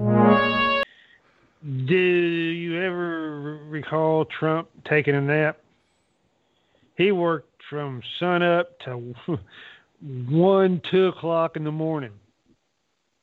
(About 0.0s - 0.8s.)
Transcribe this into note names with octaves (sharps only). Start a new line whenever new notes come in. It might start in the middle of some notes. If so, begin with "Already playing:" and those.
Already playing: A#2 G#3
C#5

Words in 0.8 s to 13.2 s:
Do you ever recall Trump taking a nap? He worked from sun up to one, two o'clock in the morning.